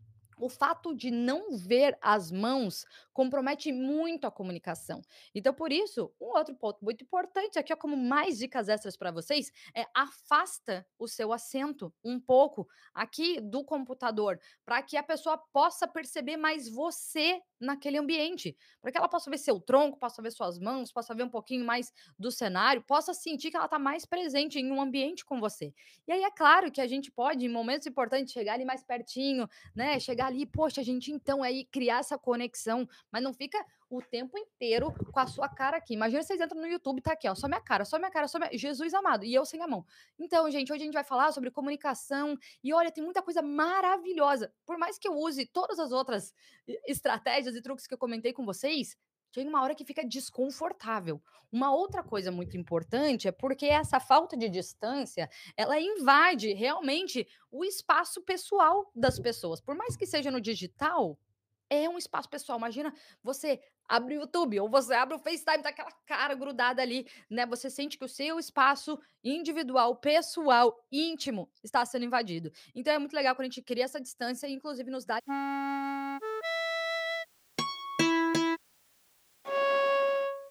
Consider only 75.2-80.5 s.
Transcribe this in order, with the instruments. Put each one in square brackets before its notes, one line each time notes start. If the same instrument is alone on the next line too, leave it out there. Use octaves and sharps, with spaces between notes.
[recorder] C#4
A4
E5
[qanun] C#6
E4
E4
[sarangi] C#5